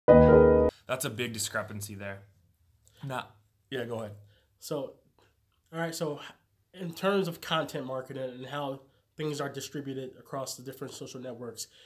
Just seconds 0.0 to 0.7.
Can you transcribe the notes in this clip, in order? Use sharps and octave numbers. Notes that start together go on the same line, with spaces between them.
D#2 D#3 B4 D#5
A#4
G#4 B4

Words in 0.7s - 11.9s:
That's a big discrepancy there. Not yeah, go ahead. So, all right. So, in terms of content marketing and how things are distributed across the different social networks,